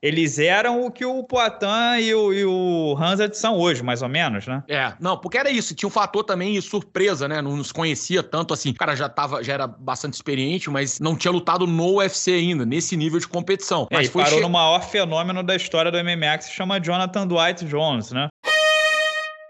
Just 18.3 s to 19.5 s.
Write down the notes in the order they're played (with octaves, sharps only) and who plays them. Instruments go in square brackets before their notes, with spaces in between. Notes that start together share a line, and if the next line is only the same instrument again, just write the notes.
[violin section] D#5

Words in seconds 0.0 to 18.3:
Eles eram o que o Poitin e o, e o Hansa são hoje, mais ou menos, né? É, não, porque era isso. Tinha um fator também de surpresa, né? Não nos conhecia tanto assim. O cara já tava, já era bastante experiente, mas não tinha lutado no UFC ainda, nesse nível de competição. É, mas e parou che... no maior fenômeno da história do MMA que se chama Jonathan Dwight Jones, né?